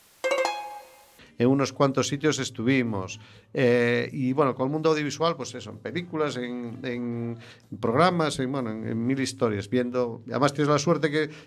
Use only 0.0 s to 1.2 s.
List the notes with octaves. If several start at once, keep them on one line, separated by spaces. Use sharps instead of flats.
C5
C#5
C5
G#5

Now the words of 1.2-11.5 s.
en unos cuantos sitios estuvimos. Eh, y bueno, con el mundo audiovisual, pues eso, en películas, en, en programas, en, bueno, en, en mil historias, viendo. Además, tienes la suerte que